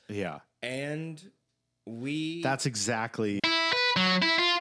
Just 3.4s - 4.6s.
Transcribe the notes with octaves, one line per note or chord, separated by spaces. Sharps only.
E4
B4
F#3
E4
F4